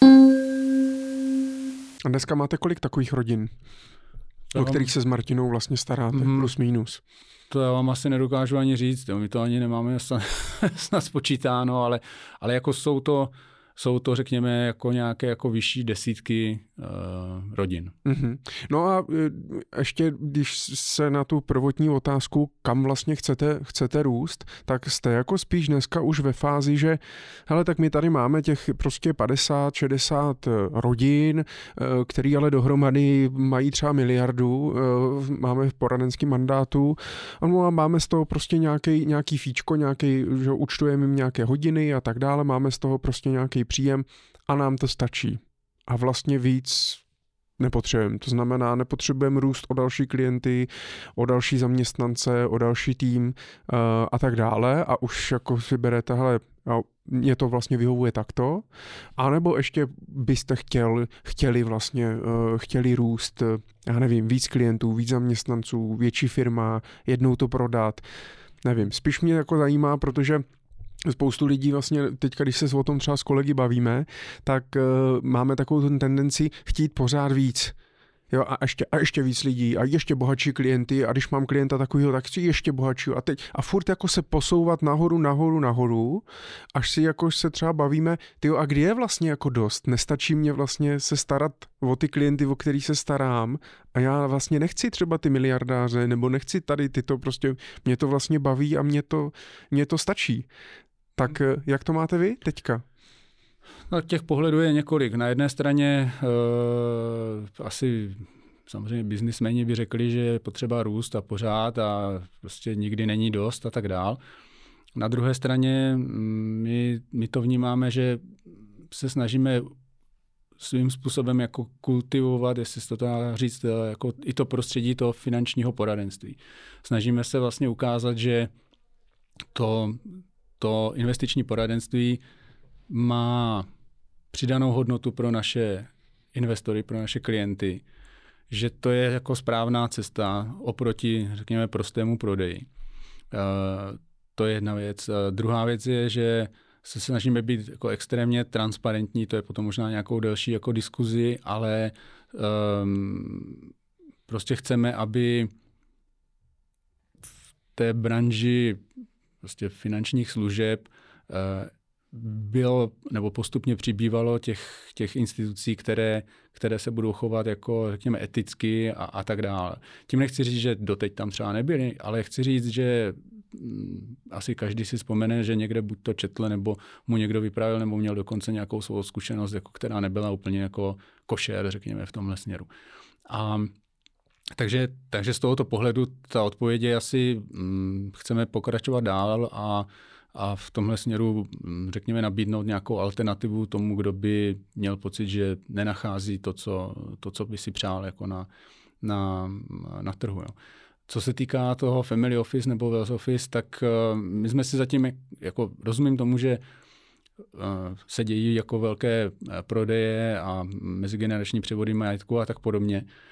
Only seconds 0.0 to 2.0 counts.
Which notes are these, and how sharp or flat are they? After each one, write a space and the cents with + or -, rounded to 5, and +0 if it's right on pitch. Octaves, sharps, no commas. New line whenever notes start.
C4 +30